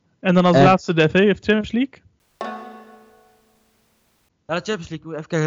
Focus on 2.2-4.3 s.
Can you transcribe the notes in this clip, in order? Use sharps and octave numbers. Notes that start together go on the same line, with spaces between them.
A3 B3